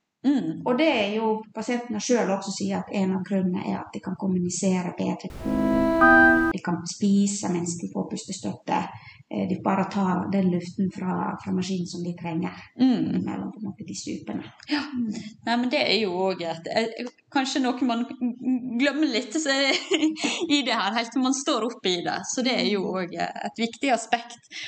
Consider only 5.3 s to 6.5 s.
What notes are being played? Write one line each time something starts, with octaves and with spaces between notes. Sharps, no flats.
G#1 E4
E2 G5 D#6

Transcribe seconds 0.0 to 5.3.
Mm. Og det er jo pasientene sjøl også sier at en av grunnene er at de kan kommunisere bedre.